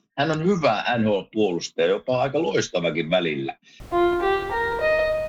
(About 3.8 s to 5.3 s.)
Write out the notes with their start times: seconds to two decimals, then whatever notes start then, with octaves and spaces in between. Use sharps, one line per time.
3.92 F4
4.22 G4
4.52 A#4
4.81 D#5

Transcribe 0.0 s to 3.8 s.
hän on hyvä NHL-puolustaja, jopa aika loistavakin välillä.